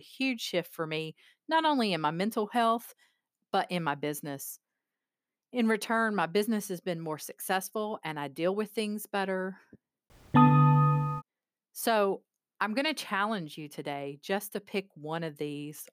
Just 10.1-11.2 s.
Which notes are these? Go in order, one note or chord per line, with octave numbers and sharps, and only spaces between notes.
D3 B3 A5 D#6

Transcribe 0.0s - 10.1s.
huge shift for me, not only in my mental health, but in my business. In return, my business has been more successful and I deal with things better.